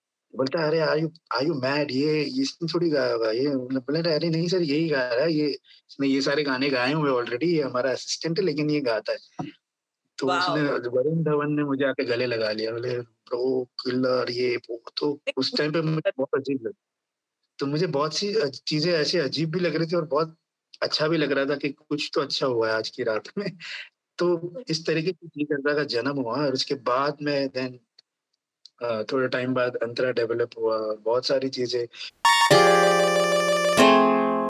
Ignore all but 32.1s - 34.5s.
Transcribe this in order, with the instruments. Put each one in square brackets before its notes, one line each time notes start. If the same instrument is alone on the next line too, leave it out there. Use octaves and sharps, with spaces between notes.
[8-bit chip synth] A#5 C#6 A6
[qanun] F3 G4 G#4 [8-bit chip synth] D5
[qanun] A3 C4 G#4